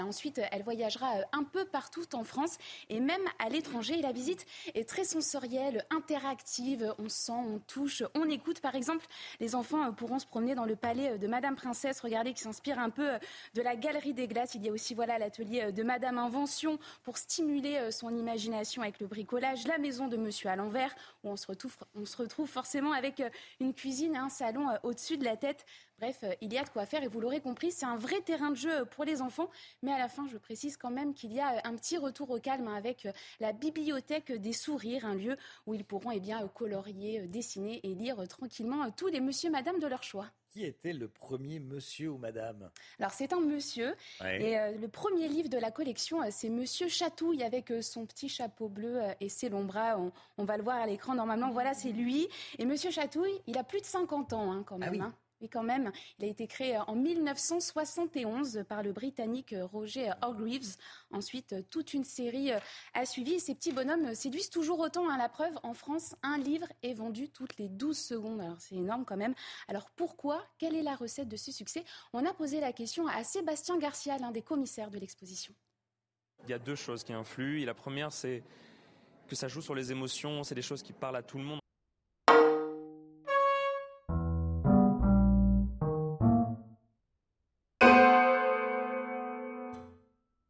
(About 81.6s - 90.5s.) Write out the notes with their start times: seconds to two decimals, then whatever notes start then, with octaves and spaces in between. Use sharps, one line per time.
82.28 D#3
83.28 C#5
84.09 E2
84.64 C#3 G3 B3
84.99 A#1 G3
85.81 D#3
86.20 A2 A3 A#3
87.81 A3 B3 C5 F#5 D#7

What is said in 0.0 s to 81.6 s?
Ensuite, elle voyagera un peu partout en France et même à l'étranger. La visite est très sensorielle, interactive. On sent, on touche, on écoute. Par exemple, les enfants pourront se promener dans le palais de Madame Princesse. Regarder qui s'inspire un peu euh, de la Galerie des Glaces. Il y a aussi voilà l'atelier euh, de Madame Invention pour stimuler euh, son imagination avec le bricolage, la maison de Monsieur à l'envers où on se retrouve, on se retrouve forcément avec une cuisine, un salon au-dessus de la tête. Bref, il y a de quoi faire et vous l'aurez compris, c'est un vrai terrain de jeu pour les enfants. Mais à la fin, je précise quand même qu'il y a un petit retour au calme avec la bibliothèque des sourires, un lieu où ils pourront eh bien, colorier, dessiner et lire tranquillement tous les monsieur, madame de leur choix qui était le premier monsieur ou madame? Alors c'est un monsieur. Et euh, le premier livre de la collection, euh, c'est Monsieur Chatouille avec euh, son petit chapeau bleu et ses longs bras. On, va le voir à l'écran normalement. Voilà, c'est lui. Et Monsieur Chatouille, il a plus de 50 ans hein, quand ah même. Hein. Oui, quand même. Il a été créé en 1971 par le Britannique Roger Hargreaves. Ensuite, toute une série a suivi. Ces petits bonhommes séduisent toujours autant. hein. La preuve, en France, un livre est vendu toutes les 12 secondes. Alors, c'est énorme quand même. Alors, pourquoi? Quelle est la recette de ce succès? On a posé la question à Sébastien Garcia, l'un des commissaires de l'exposition. Il y a deux choses qui influent. Et la première, c'est que ça joue sur les émotions, c'est des choses qui parlent à tout le monde.